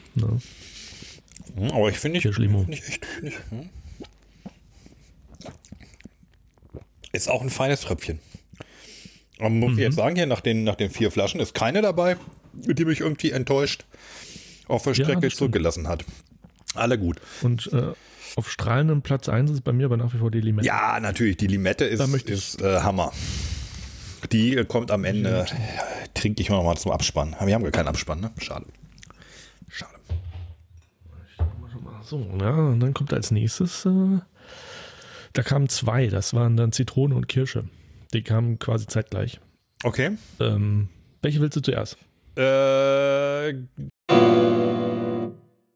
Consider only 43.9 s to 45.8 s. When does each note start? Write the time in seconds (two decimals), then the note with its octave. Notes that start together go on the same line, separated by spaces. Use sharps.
44.09 G2 A#2 E3 F#3 B3 F4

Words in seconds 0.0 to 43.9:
Ja. Hm, aber ich finde ich, find ich echt, nicht, hm. Ist auch ein feines Tröpfchen. Aber muss mhm. ich jetzt sagen, hier nach den, nach den vier Flaschen ist keine dabei, die mich irgendwie enttäuscht auf der Strecke ja, zurückgelassen hat. Alle gut. Und äh, auf strahlendem Platz 1 ist bei mir aber nach wie vor die Limette. Ja, natürlich. Die Limette ist, ist äh, Hammer. Die kommt am Ende. Trinke ich mal nochmal zum Abspann. Wir haben gar keinen Abspann, ne? Schade. Schade. So, ja, und dann kommt als nächstes, äh, da kamen zwei, das waren dann Zitrone und Kirsche. Die kamen quasi zeitgleich. Okay. Ähm, welche willst du zuerst? Äh,